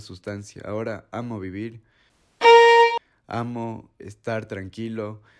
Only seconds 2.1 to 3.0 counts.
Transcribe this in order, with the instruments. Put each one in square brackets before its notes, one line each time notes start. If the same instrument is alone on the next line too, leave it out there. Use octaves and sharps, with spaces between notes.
[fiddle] A#4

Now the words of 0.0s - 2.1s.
sustancia. Ahora amo vivir,